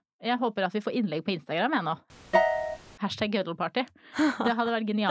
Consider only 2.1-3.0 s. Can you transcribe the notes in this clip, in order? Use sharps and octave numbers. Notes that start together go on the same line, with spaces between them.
D#5 E5 F#5 A#5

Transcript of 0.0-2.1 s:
Jeg håper at vi får innlegg på Instagram ennå. nå.